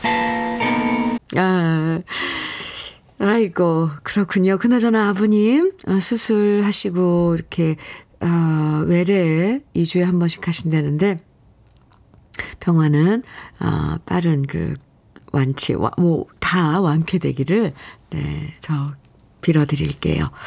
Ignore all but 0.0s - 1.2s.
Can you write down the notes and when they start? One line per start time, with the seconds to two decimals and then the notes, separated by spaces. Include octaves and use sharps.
0.04 A#3 F4 B4 F5 A5
0.60 A#3 B3 C#4 D#4 A4 A#4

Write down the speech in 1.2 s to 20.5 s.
아, 아이고, 그렇군요. 그나저나 아버님, 아, 수술하시고, 이렇게, 아, 외래에 2주에 한 번씩 하신다는데, 병원은, 아, 빠른 그, 완치, 와, 뭐, 다 완쾌되기를, 네, 저, 빌어드릴게요.